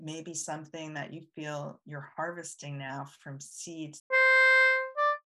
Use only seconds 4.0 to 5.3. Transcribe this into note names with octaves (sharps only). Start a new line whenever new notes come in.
C5
D5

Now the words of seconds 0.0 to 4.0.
may be something that you feel you're harvesting now from seeds